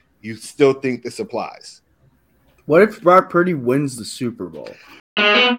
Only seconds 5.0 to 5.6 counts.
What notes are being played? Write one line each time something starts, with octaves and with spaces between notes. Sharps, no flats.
G#3
B3